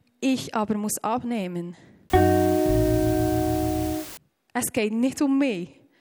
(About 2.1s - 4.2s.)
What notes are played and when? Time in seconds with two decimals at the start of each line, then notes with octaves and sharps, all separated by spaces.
2.13 F#2 D#4 F#4
2.66 D#1 A1